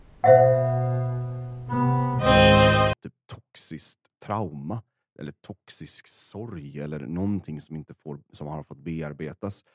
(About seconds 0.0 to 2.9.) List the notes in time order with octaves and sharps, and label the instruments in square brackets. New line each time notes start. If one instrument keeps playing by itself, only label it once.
[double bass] B2 [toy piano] C5 E5 F#5
[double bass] C3 B3
[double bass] G#1 C#2 [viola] C4 D#5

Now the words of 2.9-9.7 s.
typ toxiskt trauma eller toxisk sorg eller någonting som inte får, som har fått bearbetas.